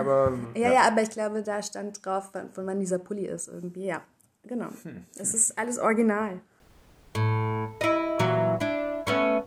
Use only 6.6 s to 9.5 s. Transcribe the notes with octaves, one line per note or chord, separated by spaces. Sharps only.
A2
E4 D#5
A#2 E3 F#3
D4 E4
A3 B3 C#4